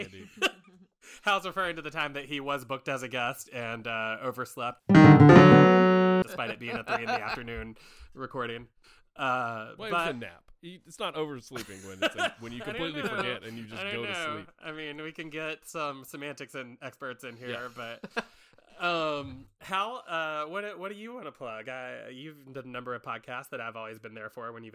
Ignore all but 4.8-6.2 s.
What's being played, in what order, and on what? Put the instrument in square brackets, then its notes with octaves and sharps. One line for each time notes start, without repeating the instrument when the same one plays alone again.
[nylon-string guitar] G3
[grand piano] D#3
[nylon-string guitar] D3
D3
[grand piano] F3
[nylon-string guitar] D3 [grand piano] F#3
[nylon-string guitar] B3